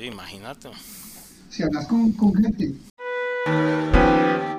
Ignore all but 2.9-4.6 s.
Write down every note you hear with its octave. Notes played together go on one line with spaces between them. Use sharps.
B4
D#2
F3 B3 C#4 G4 B4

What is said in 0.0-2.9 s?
imagínate. si hablas con, con gente